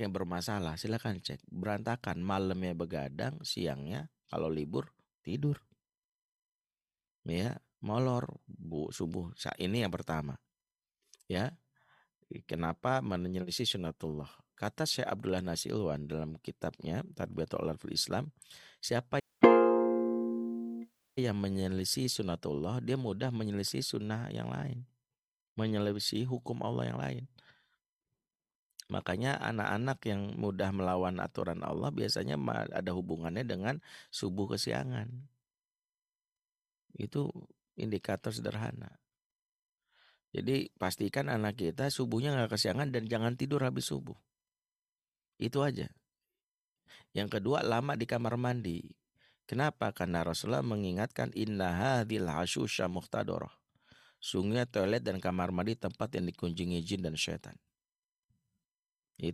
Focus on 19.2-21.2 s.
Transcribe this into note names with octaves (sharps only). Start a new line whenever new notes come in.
A#3 F4 G#4 A#4 C5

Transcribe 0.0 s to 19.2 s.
yang bermasalah silakan cek berantakan malamnya begadang, siangnya kalau libur tidur ya molor bu subuh saat ini yang pertama ya kenapa menyelisih sunatullah kata Syekh Abdullah Nasilwan dalam kitabnya Tarbiyatul Ulafil Islam siapa